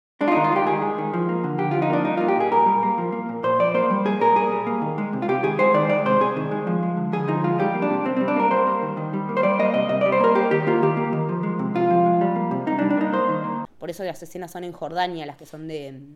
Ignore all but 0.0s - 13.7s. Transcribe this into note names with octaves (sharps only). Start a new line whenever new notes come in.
G#3 D4
F4
D#3 D#4
F4
G#3 G4
D#3 G#4
G#3
D#3
F3
A#3
D3
D3 G4
F3 F4
D#4
A#3 D4
G3 D#4
A#3 F4
G4
A#2 G#4
A#2 A#4
G3
A#3
F3
A#3
A#2
A#2 C5
F3 D5
A#3 C5
G3
A#3 G#4
A#2 A#4
A#2 G#4
G3
A#3
D#3
G#3
C3
F4
C3 G4
D#3 G#4
G#3 C5
D#3 D5
G#3 D5
C3 C5
C3 G#4
D#3
G#3
F3
G#3
D3
D3 G#4
F3 D#4
G#3 F4
G3 G4
A#3
D4
C3
C3 C4
G3 C4
D4
A#3 A#4
G3 C5
A#3
D#3
D#3
G3
A#3
C5
G3 D5
A#3 D#5
C3 D#5
C3 D#5
G3 D5
C5
A#3 A#4
A#3 G4
D#3 G4
A#3 F4
D#3 G4
A#3
D#3
F3
G#3
C3
C3 F4
F3
G#3
G3
A#3
C3
C3 D#4
D4
G3
D4
A#3 D#4
A#3 C5
D#3
A#3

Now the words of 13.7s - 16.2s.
Por eso las escenas son en Jordania, las que son de,